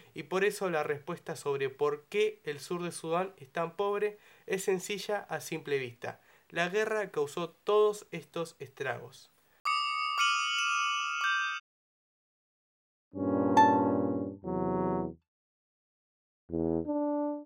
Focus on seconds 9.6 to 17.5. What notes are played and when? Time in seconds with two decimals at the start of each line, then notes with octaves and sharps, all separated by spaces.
9.65 D6 D#6 C#7
10.18 D6 F6 C#7 D#7 F#7
10.59 E7
11.21 D6 G6
13.15 G2 A#2 C#4
13.57 A5
14.44 E2 C3 F#3
16.50 E2
16.87 D4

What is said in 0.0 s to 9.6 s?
y por eso la respuesta sobre por qué el sur de Sudán es tan pobre es sencilla a simple vista. La guerra causó todos estos estragos.